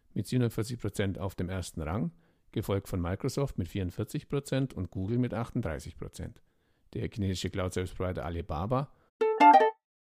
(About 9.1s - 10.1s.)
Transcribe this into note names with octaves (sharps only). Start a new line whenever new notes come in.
A4
D4 F5 A5
D#5 G5
A4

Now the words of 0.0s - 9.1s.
mit 47% auf dem ersten Rang, gefolgt von Microsoft mit 44% und Google mit 38%. Der chinesische Cloud-Service-Provider Alibaba